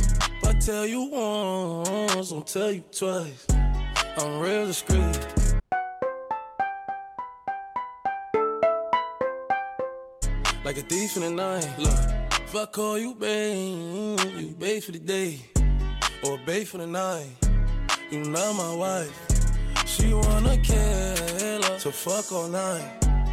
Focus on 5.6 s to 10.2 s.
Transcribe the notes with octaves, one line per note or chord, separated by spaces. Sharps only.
F#5
C5
A5
G5
G5
B5
G5
B5
G5
A4
E5
B5
C5
G5
C5